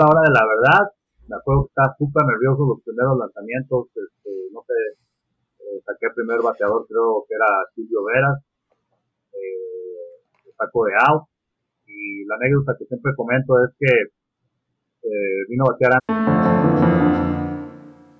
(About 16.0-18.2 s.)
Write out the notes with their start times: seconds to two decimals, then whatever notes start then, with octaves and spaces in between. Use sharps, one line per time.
16.09 A3
16.27 F2 D3
16.46 F2
16.64 E3 A#3
16.82 F2
17.00 D3